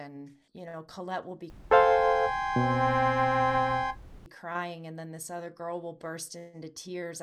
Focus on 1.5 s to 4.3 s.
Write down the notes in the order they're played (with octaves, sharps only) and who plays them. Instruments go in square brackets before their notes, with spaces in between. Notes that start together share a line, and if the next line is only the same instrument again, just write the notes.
[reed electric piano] A4 C5 F5 [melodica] G5 G#5 C6
[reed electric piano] B2 [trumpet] C4